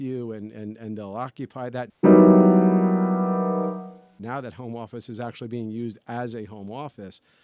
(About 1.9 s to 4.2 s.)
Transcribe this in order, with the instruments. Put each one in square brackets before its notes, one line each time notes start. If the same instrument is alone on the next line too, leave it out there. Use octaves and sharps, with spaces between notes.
[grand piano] D#3 F#3 G3 B3 D#4 E4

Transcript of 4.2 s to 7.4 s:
Now that home office is actually being used as a home office